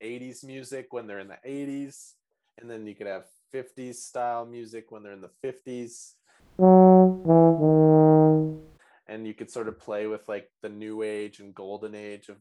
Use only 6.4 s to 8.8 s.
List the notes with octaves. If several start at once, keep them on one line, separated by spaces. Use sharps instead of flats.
F#3
E3
D#3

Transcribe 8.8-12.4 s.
and you could sort of play with like the new age and golden age of